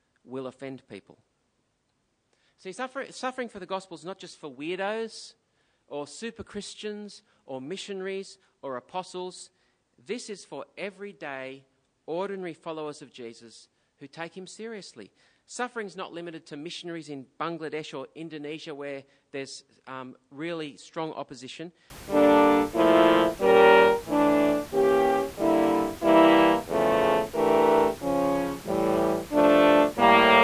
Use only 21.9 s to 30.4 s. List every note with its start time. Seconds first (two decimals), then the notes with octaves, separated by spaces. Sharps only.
22.09 D3 G3 A#3 D4 A4
22.75 A#2 F3 A3 E4
23.41 A#2 G3 C#4 G4 A#4
24.07 A2 E3 A3 D4
24.72 E3 A#3 C#4 G4
25.37 D3 G3 A#3 E4
26.03 E3 G3 A#3 E4
26.69 E2 C#3 F3 A3
27.35 E3 A3 D4 G4 A#4
28.01 C#3 F3 C#4
28.67 A2 E3 G3
29.32 G2 F3 A3 D4
29.98 A2 G3 A#3